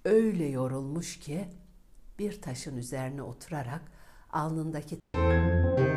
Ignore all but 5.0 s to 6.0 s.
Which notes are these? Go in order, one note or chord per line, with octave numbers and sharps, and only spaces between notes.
E2 C4 A4 C5
G#6
F2
C4
C3 D#3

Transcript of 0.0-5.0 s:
öyle yorulmuş ki bir taşın üzerine oturarak alnındaki